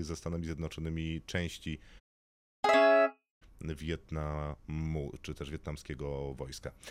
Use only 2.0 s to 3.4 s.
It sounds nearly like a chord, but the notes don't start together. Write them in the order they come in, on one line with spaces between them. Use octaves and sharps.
G#4 E5 C#4